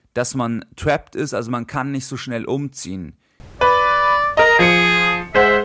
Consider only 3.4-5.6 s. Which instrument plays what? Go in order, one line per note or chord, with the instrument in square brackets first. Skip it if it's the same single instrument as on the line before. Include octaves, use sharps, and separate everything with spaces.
[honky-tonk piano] B4 [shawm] D5
[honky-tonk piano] A#4 D#5 [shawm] A#5
[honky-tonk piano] F3 C#7 [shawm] G#4
[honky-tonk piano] G#3 C5 F#5 [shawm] E5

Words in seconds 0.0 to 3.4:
dass man trapped ist, also man kann nicht so schnell umziehen.